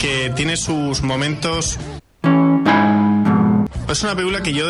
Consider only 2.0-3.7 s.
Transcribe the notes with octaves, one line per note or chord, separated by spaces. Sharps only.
E3 C#4
G#2 D#4 E4 G#5 B5
F2 G#2 B2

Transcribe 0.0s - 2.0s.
que tiene sus momentos